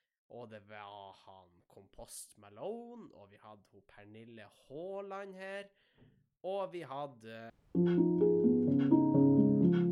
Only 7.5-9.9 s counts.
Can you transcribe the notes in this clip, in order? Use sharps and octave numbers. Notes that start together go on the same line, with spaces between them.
F3
D#4
G#4
B3
C#3
D#4
C#3
G#3
F3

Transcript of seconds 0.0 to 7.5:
Og det var han Kompost Malone, og vi hadde hun Pernille Haaland her. Og vi hadde